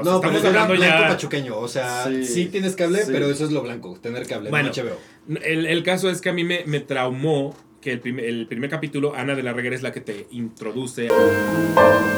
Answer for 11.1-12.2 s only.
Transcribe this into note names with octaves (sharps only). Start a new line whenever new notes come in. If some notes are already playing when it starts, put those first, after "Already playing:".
Already playing: A#4 C5
G#2
E3 G#3 B3
G#2 C5 D5